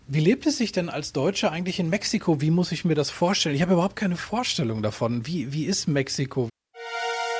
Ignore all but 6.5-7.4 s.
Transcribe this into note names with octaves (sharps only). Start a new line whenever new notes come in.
A#4 F5 F#5